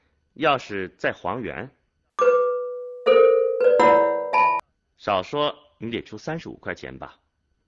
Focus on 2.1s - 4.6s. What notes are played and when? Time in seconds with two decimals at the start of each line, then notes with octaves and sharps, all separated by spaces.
2.19 B4 D6
3.06 A4 A#4 C5 E5
3.61 B4 D5
3.79 E4 C#5 D5 F#5 B5 E6
4.33 E5 G#5 A5 B5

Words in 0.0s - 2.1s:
要是在黄原，